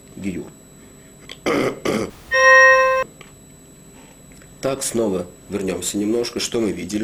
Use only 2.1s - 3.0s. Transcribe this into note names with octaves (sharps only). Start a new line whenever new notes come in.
C5 A#6